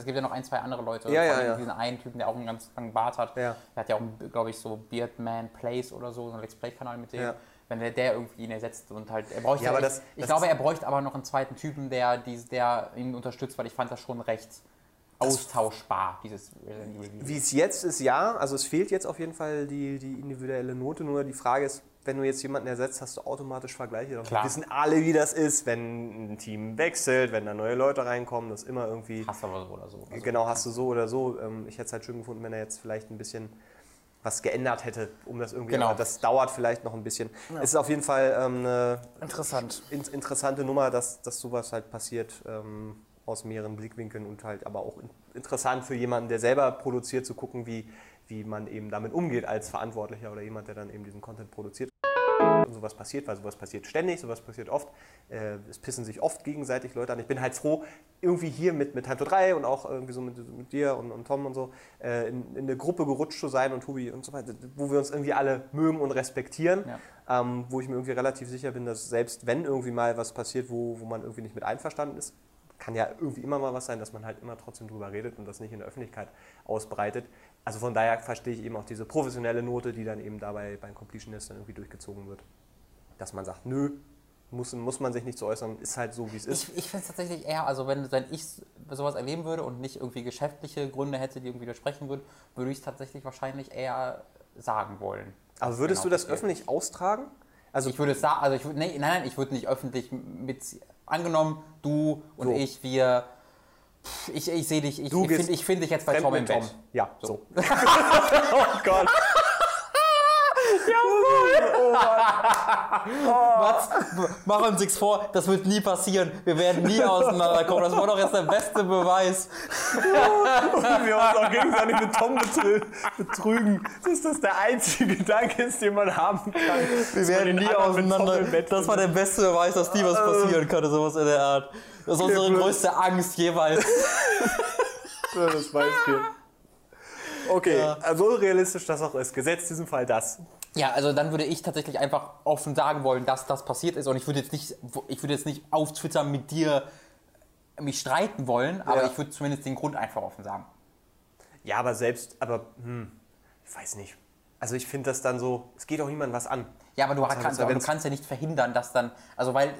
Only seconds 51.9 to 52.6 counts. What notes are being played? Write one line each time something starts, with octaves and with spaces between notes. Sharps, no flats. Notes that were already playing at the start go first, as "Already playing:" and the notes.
C#5
B4
A4
E3 A3 C#4 E4 G#4